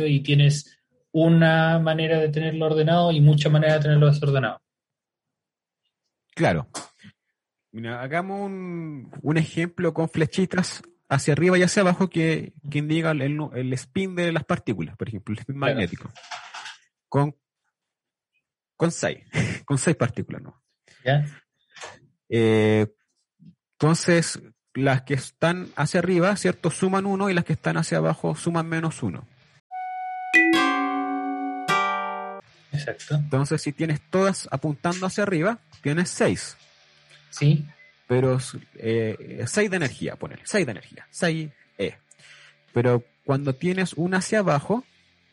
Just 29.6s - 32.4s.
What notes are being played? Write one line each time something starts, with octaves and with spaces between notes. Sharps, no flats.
F#5
E4 B6 D#7
C#4 G4 C5 C#5
G3 G4 A#4 G#5 A5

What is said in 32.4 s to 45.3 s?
Exacto. Entonces, si tienes todas apuntando hacia arriba, tienes seis. Sí pero eh, 6 de energía, ponele, 6 de energía, 6 E. Pero cuando tienes una hacia abajo,